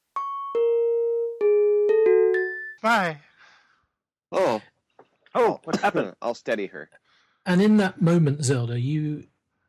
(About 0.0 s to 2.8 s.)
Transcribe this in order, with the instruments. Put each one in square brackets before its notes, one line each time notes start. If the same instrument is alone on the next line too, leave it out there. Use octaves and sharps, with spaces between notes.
[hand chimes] C#6
A#4
G#4
A4
F#4
A6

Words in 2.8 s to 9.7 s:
my. Oh, Oh, what happened? I'll steady her. And in that moment, Zelda, you